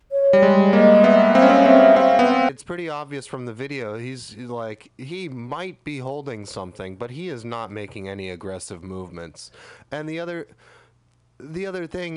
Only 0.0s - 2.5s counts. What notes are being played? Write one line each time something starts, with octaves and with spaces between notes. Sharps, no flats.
C#5
G3
G#3 D5
A#3 D#5
B3 E5
C4 F5
C#4
C4
C4 E5
C4 F5
B3